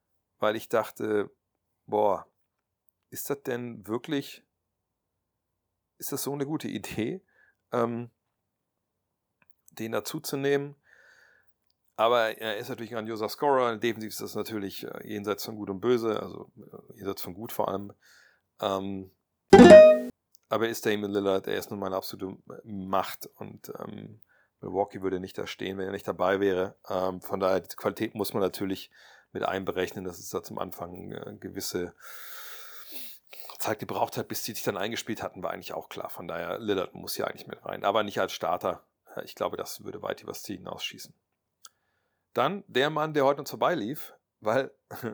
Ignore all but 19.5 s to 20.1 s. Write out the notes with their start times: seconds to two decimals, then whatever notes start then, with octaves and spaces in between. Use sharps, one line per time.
19.53 G4
19.59 B3
19.64 F4
19.70 D#5